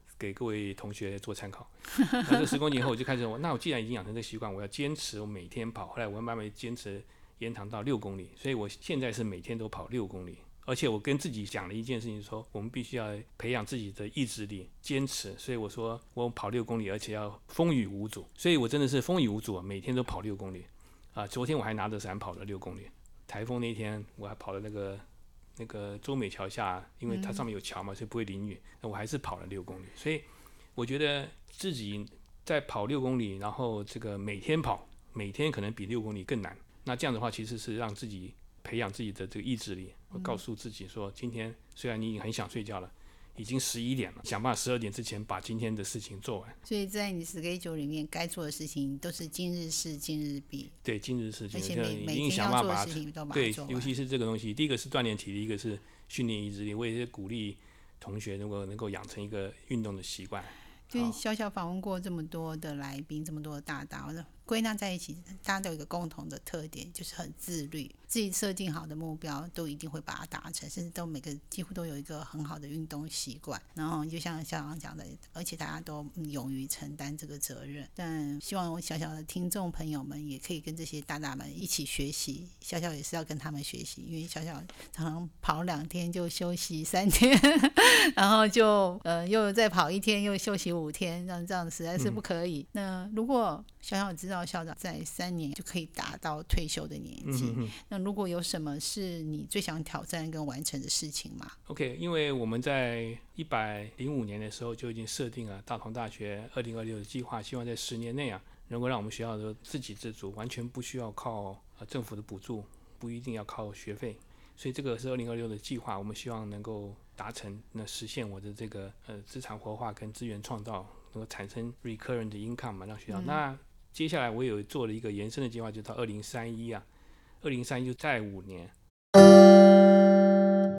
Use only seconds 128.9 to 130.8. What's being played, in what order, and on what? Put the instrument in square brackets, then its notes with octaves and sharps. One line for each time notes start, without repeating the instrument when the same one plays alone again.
[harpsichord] G3 F4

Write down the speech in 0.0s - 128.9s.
给各位同学做参考。那这十公斤后，我就开始我那我既然已经养成这个习惯，我要坚持我每天跑。后来我慢慢坚持延长到六公里，所以我现在是每天都跑六公里。而且我跟自己讲了一件事情，说我们必须要培养自己的意志力，坚持。所以我说我跑六公里，而且要风雨无阻。所以我真的是风雨无阻啊，每天都跑六公里。啊，昨天我还拿着伞跑了六公里。台风那天我还跑了那个。那个中美桥下，因为它上面有桥嘛，所以不会淋雨。那我还是跑了六公里，所以我觉得自己在跑六公里，然后这个每天跑，每天可能比六公里更难。那这样的话，其实是让自己培养自己的这个意志力。我告诉自己说，今天虽然你已经很想睡觉了。已经十一点了，想办法十二点之前把今天的事情做完。所以在你 schedule 里面，该做的事情都是今日事今日毕。对，今日事今日毕。而且每每天要做的事情都把它做对，尤其是这个东西，第一个是锻炼体力，一个是训练意志力。我也是鼓励同学，如果能够养成一个运动的习惯。对，小小访问过这么多的来宾，这么多的大大，归纳在一起，大家都有一个共同的特点，就是很自律，自己设定好的目标都一定会把它达成，甚至都每个几乎都有一个很好的运动习惯。然后就像校长讲的，而且大家都勇于承担这个责任。但希望我小小的听众朋友们也可以跟这些大大们一起学习，小小也是要跟他们学习，因为小小常常跑两天就休息三天，然后就呃又再跑一天又休息五天，这样这样实在是不可以。那如果小小知道校长在三年就可以达到退休的年纪。那如果有什么是你最想挑战跟完成的事情吗？OK，因为我们在一百零五年的时候就已经设定了大同大学二零二六的计划，希望在十年内啊，能够让我们学校的自给自足，完全不需要靠呃政府的补助，不一定要靠学费。所以这个是二零二六的计划，我们希望能够达成，那实现我的这个呃资产活化跟资源创造，能够产生 recurrent income 嘛，让学校那。接下来我有做了一个延伸的计划，就到二零三一啊，二零三一就再五年，